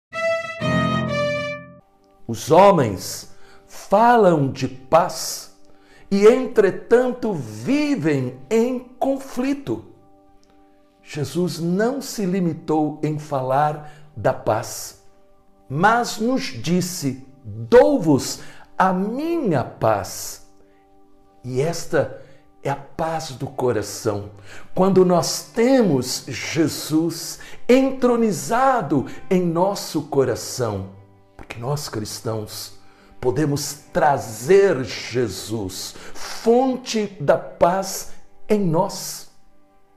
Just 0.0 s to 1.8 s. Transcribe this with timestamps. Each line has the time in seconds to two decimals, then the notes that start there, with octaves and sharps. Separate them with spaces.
0.14 E5
0.61 F2 C3 E3 A3 D#5
1.09 D5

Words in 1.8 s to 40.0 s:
Os homens falam de paz e, entretanto, vivem em conflito. Jesus não se limitou em falar da paz, mas nos disse: Dou-vos a minha paz. E esta é a paz do coração. Quando nós temos Jesus entronizado em nosso coração, porque nós cristãos podemos trazer Jesus, fonte da paz em nós.